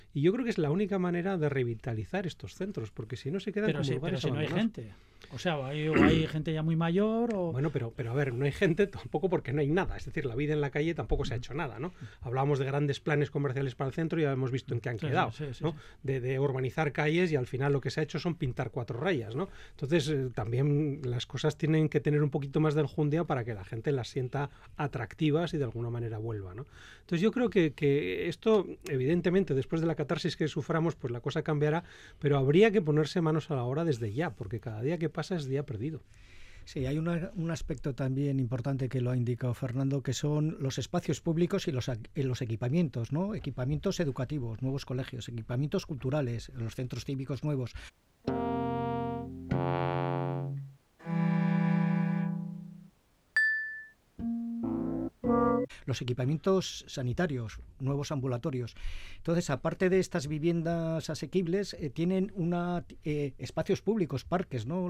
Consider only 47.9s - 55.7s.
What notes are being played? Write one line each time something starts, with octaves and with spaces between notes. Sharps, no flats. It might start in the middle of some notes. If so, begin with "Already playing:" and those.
F1 C3 A#3
F2 C#3
E3 G3
A6
A#3
A1 C4 E4
F1 B1 A#3 C#4 B4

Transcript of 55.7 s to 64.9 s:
los equipamientos sanitarios, nuevos ambulatorios. Entonces, aparte de estas viviendas asequibles, eh, tienen una eh, espacios públicos, parques, ¿no?